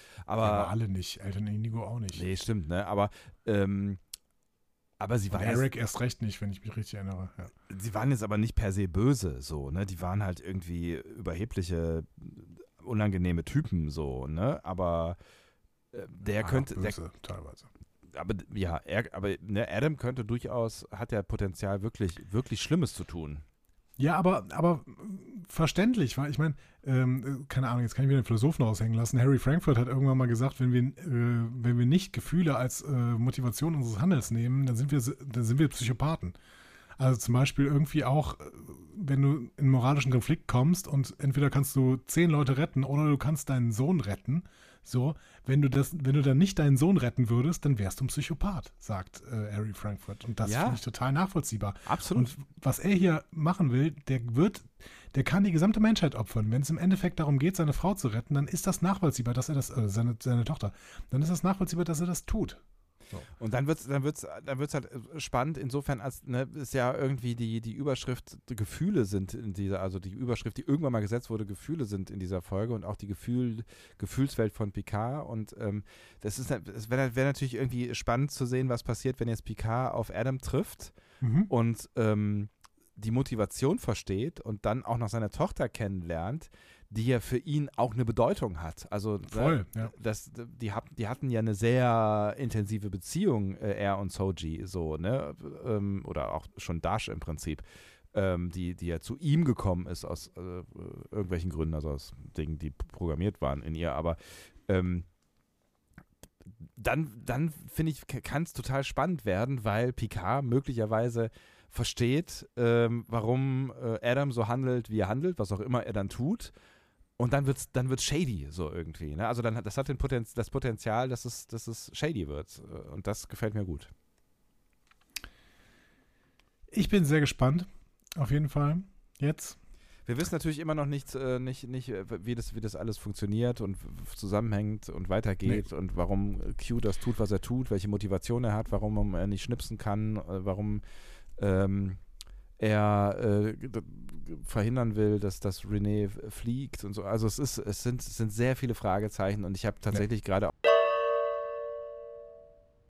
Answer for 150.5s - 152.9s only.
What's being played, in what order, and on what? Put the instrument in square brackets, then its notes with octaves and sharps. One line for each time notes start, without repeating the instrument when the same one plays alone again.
[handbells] A#4 D5 E5 C#6